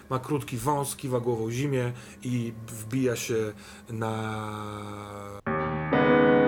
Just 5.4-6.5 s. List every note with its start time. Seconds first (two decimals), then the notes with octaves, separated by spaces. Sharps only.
5.46 D#2
5.92 C#3 G#3 B3 D#4